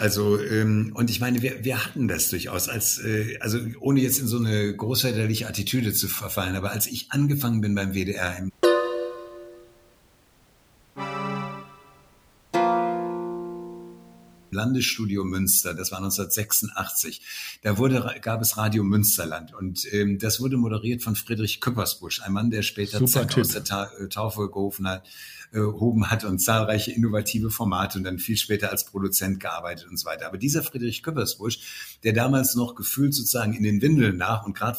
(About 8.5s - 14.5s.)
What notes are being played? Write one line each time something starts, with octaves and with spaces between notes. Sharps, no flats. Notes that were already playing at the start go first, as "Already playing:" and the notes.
F4 B4 D5 D#6
C#3 G3 B5 D6 E6
F3 A#3 F4 B4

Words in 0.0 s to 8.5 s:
Also ähm, und ich meine, wir, wir hatten das durchaus als äh, also ohne jetzt in so eine großväterliche Attitüde zu verfallen, aber als ich angefangen bin beim WDR im